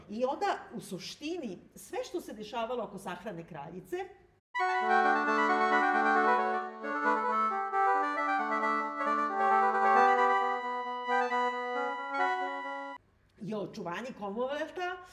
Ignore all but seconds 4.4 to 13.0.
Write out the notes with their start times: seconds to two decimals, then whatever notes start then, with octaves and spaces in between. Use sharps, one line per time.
4.55 B5
4.59 F#4 C#6
4.69 A5
4.74 B5
4.81 A3
4.89 G5
5.04 D4 G5
5.15 A5
5.27 A3 A5
5.38 B5
5.49 F#4 C#6
5.60 C#6
5.71 D4 B5
5.82 G5
5.93 A3 G5
6.05 G5
6.15 F#4 A4
6.27 B4
6.38 A3 C#5
6.53 D5
6.61 A3
6.83 D4 C#5
6.94 A4
7.05 A3 B4
7.16 A4
7.23 B4
7.27 A3 A4
7.50 G4
7.72 G4 A4
7.86 B4
7.95 D4
8.03 D5
8.17 D4 E5
8.27 G5
8.39 A3 F#5
8.51 E5
8.62 D4 E5
8.83 D4
8.99 C#5
9.06 A3 D5
9.17 D5
9.29 G4
9.39 C#5
9.50 A3 A4
9.62 B4
9.73 G4 B4
9.84 C#5
9.95 B3 A5
10.07 B5
10.17 G4 B5
10.29 B5
10.41 B3
10.63 B3
10.85 B3
11.07 B3 G5
11.20 A5
11.30 B3 B5
11.52 B3
11.75 C#4
11.97 C#4
12.14 C#6
12.19 F#4 B5
12.41 C#4
12.64 C#4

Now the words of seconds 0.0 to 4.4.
I onda, u suštini, sve što se dešavalo oko sahrane kraljice